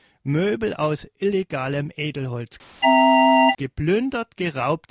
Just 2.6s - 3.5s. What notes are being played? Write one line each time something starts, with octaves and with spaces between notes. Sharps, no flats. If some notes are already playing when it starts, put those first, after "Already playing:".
C4 E5 A#5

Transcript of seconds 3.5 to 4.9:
geplündert, geraubt